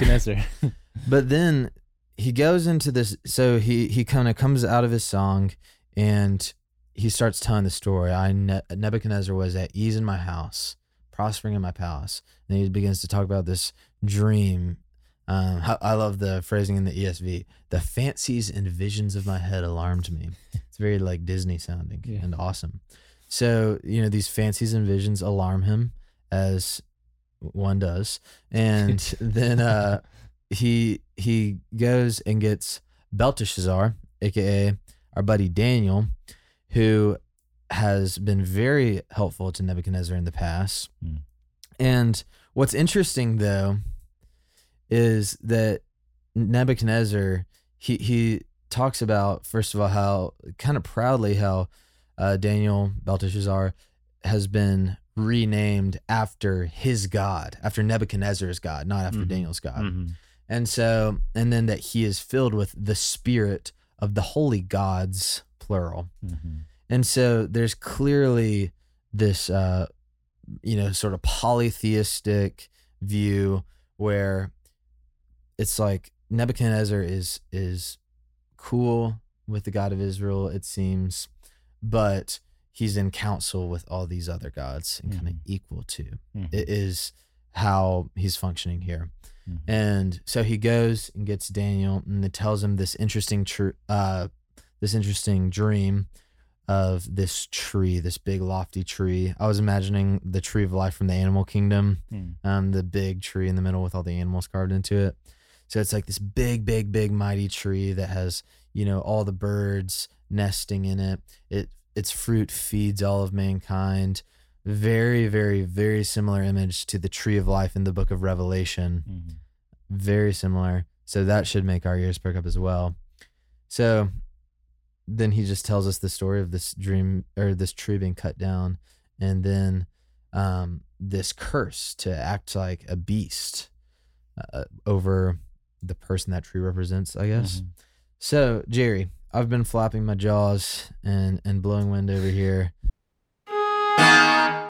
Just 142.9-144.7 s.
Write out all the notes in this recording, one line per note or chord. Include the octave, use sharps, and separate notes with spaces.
G#4
D#3 A#3 B3